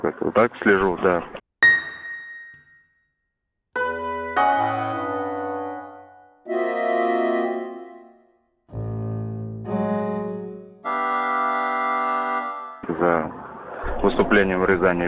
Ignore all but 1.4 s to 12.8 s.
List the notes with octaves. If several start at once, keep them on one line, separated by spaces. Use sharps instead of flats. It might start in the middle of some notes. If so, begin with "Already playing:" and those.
A#6
E2 B4
C#4 D#5 F#5
A2
G2
A#3 C4 F4 F#4 D#5 E5
A1
F#3 G#3
B3 D4 G4 E5 F5